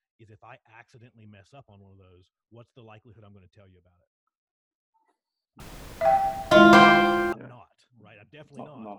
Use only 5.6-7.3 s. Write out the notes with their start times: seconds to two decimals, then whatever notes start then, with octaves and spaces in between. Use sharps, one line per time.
6.01 E5 G5
6.51 G#3 E4 F4 D#5
6.73 C5 G5 B5 C6 D6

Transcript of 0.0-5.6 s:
is if I accidentally mess up on one of those, what's the likelihood I'm going to tell you about it?